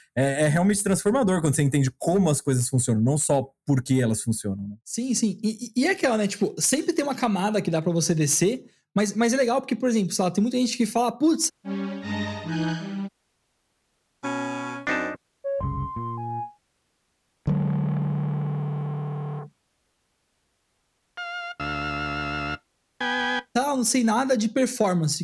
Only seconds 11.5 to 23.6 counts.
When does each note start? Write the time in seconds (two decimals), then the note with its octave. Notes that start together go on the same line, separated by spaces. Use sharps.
11.63 G3 C#4
12.00 G2 G#3 D#5 A5 A#5 A#6
12.43 E3 D#4 G#5 F#6 G6
12.78 G3
14.23 B2 C#4
14.87 F#2 C4 D4 D#4 A5
15.44 C#5
15.61 F#1 C2 C#3 C6
15.96 A#2
16.17 G#5
17.47 D3 F#3 G#3
21.17 F5
21.60 D2 F5 E6
23.00 B3 G5 G#5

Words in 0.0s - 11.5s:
É, é, realmente transformador quando você entende como as coisas funcionam, não só por que elas funcionam. Né? Sim, sim. E, e é aquela, né? Tipo, sempre tem uma camada que dá para você descer, Mas, mas é legal porque, por exemplo, sei lá, tem muita gente que fala, putz,